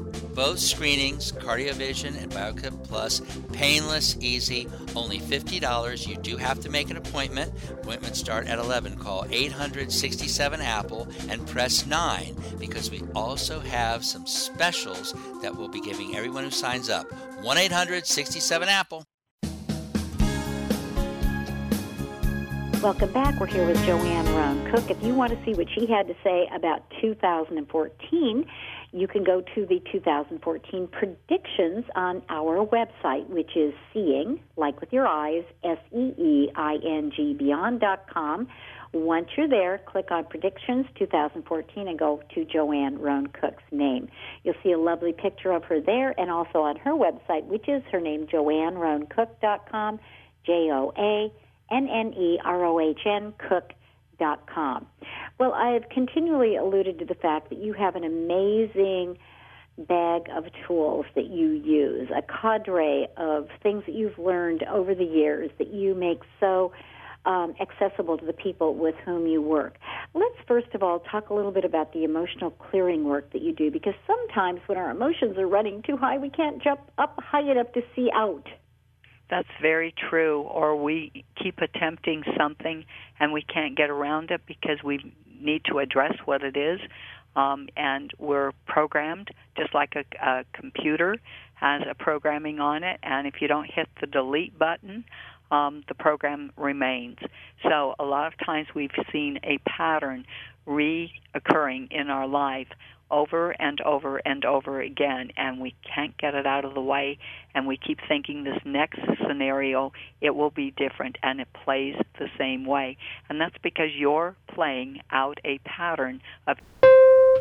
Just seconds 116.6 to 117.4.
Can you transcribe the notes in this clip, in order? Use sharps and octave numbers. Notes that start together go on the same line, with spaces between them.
C5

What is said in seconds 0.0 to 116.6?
Both screenings, CardioVision and BioClip Plus, painless, easy, only $50. You do have to make an appointment. Appointments start at 11. Call 867 Apple and press 9 because we also have some specials that we'll be giving everyone who signs up. 1 800 67 Apple. Welcome back. We're here with Joanne Rohn Cook. If you want to see what she had to say about 2014, you can go to the 2014 predictions on our website, which is seeing, like with your eyes, S E E I N G, beyond.com. Once you're there, click on Predictions 2014 and go to Joanne Rohn Cook's name. You'll see a lovely picture of her there and also on her website, which is her name, JoanneRohnCook.com, J O A N N E R O H N Cook.com. Well, I have continually alluded to the fact that you have an amazing bag of tools that you use, a cadre of things that you've learned over the years that you make so um, accessible to the people with whom you work. Let's first of all talk a little bit about the emotional clearing work that you do because sometimes when our emotions are running too high, we can't jump up high enough to see out. That's very true. Or we keep attempting something and we can't get around it because we need to address what it is. Um, and we're programmed just like a, a computer has a programming on it. And if you don't hit the delete button, um, the program remains. So a lot of times we've seen a pattern reoccurring in our life over and over and over again and we can't get it out of the way and we keep thinking this next scenario it will be different and it plays the same way and that's because you're playing out a pattern of